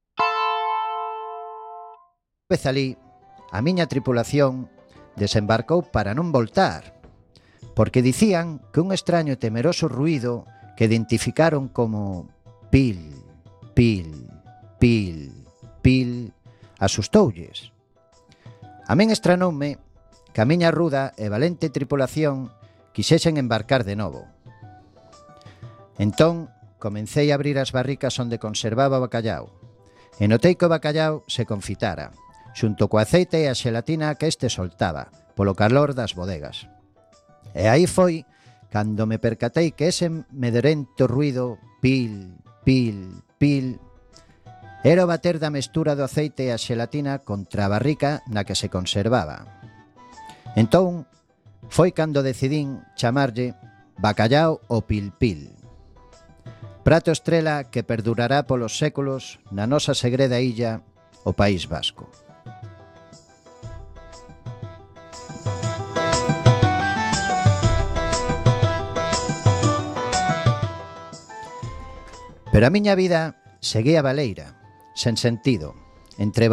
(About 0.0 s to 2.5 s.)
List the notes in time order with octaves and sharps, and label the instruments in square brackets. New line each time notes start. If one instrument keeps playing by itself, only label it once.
[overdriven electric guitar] A4 [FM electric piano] F5 B5 C6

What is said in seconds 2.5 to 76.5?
vez alí, a miña tripulación desembarcou para non voltar, porque dicían que un extraño e temeroso ruido que identificaron como pil, pil, pil, pil, asustoulles. A min estranoume que a miña ruda e valente tripulación quixesen embarcar de novo. Entón, comecei a abrir as barricas onde conservaba o bacallao, e notei que o bacallao se confitara, xunto co aceite e a xelatina que este soltaba, polo calor das bodegas. E aí foi cando me percatei que ese medorento ruido pil, pil, pil era o bater da mestura do aceite e a xelatina contra a barrica na que se conservaba. Entón, foi cando decidín chamarlle bacallao o pil pil. Prato estrela que perdurará polos séculos na nosa segreda illa, o País Vasco. Pero a miña vida seguía baleira, sen sentido, entre